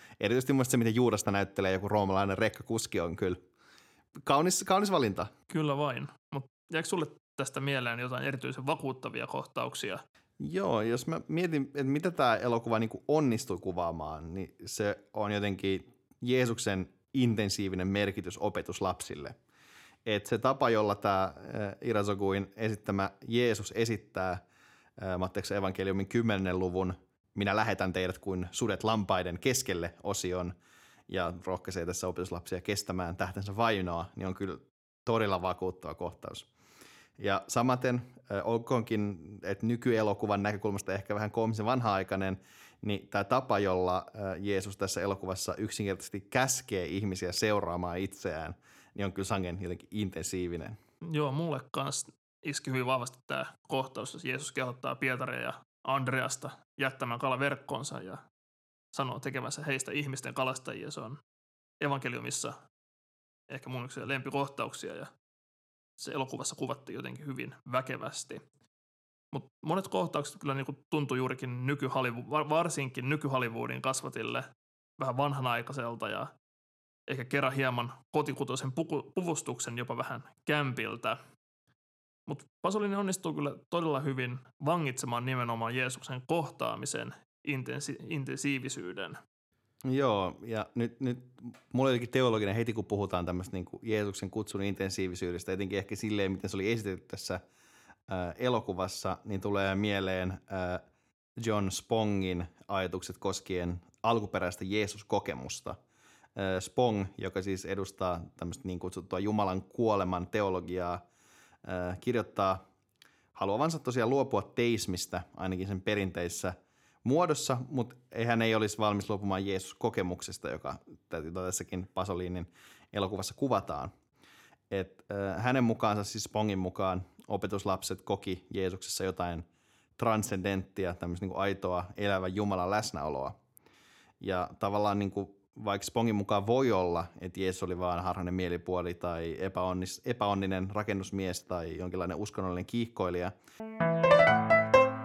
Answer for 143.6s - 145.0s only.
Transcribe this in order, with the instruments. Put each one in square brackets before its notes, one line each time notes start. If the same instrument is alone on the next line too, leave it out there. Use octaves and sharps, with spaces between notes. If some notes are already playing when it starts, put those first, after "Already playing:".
Already playing: [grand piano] A3
E3
C5
D5
E5
A2 F#5
E5
C4 C5